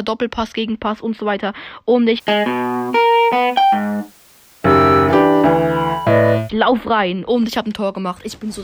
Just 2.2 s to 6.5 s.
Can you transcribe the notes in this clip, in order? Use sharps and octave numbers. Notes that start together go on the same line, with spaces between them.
G#3
B2
A#4
B3
G5
G#2
F#1 D#2 G4 E5 E6
E3 D4 G4 B5
D2 E3
B5
A2 B4 D5 D#5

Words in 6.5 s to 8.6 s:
lauf rein und ich hab ein Tor gemacht. Ich bin so